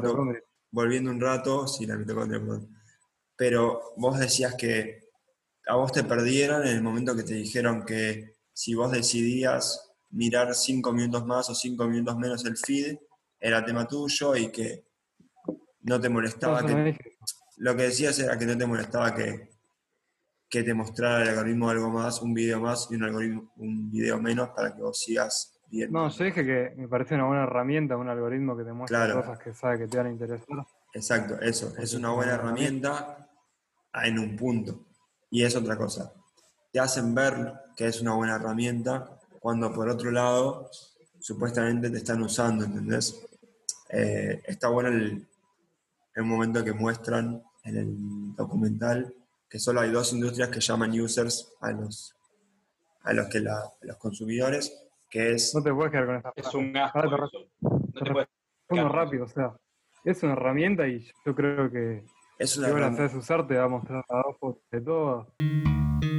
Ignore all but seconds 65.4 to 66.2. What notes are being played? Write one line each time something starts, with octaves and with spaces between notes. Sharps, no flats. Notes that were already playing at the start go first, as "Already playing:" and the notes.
Already playing: D3 D#3
D2
D#3